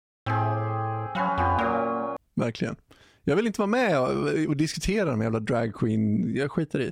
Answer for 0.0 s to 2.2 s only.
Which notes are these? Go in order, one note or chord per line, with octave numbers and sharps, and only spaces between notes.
A2 C4 G4 G#4
F#3 C#4 B4 F5
F2 B3 F4 G4
A#2 F#3 A#3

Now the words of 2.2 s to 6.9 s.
verkligen. Jag vill inte vara med och, och diskutera de jävla drag queen, jag skiter i.